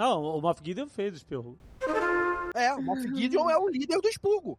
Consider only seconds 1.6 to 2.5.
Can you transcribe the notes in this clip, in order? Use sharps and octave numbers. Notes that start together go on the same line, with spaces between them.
C5
D#4
A4
F4